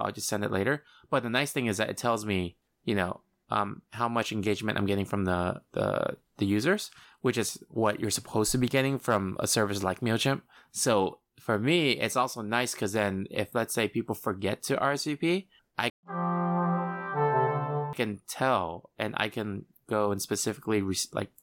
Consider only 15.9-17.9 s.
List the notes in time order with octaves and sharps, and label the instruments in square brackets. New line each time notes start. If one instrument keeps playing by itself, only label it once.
[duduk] F3 [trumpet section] G3 C4 G4
[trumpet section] G3 C4 G4
[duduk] D3 [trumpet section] A3 D4 A4 C5
[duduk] C3
D3
D3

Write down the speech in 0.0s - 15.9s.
I'll just send it later. But the nice thing is that it tells me, you know, um, how much engagement I'm getting from the, the, the users, which is what you're supposed to be getting from a service like MailChimp. So for me, it's also nice because then if let's say people forget to RSVP, I